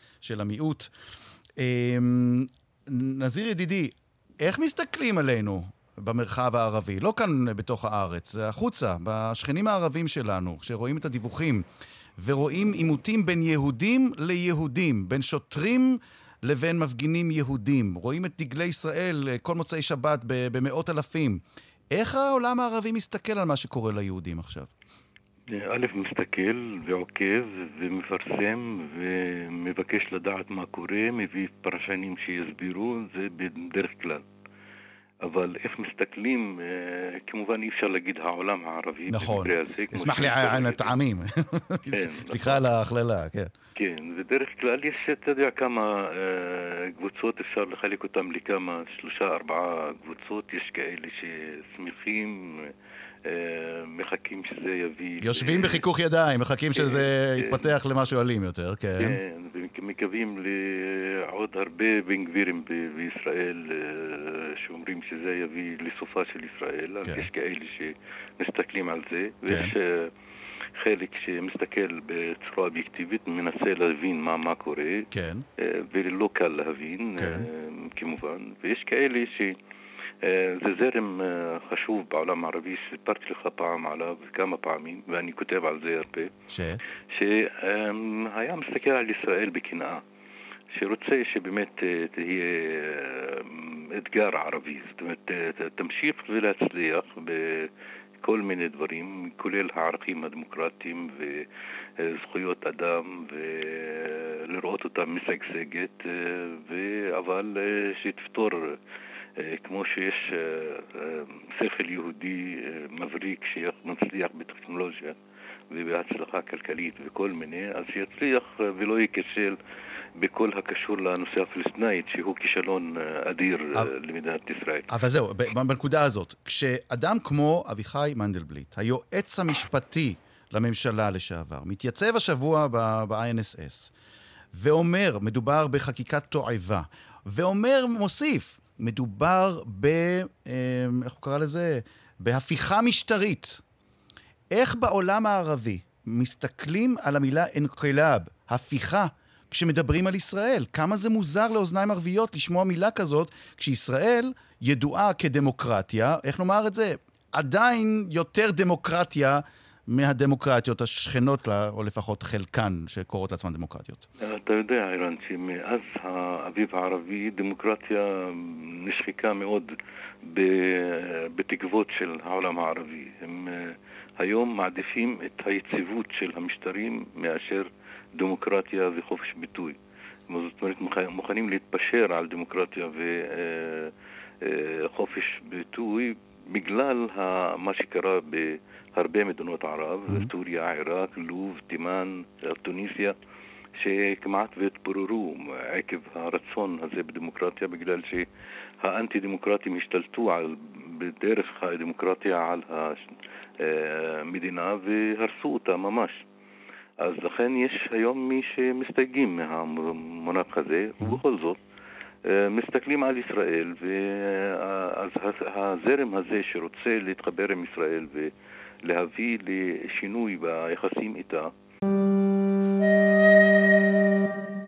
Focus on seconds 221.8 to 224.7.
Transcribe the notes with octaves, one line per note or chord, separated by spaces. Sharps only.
G3
D#5